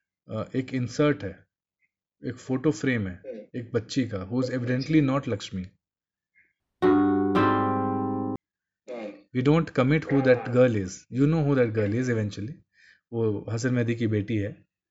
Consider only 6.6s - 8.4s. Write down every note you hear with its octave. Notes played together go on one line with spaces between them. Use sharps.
G2 F#4
G#2 G3 C4 G5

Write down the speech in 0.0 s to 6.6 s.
एक इंसर्ट है एक फ़ोटो फ्रेम है एक बच्ची का who is evidently not Lakshmi.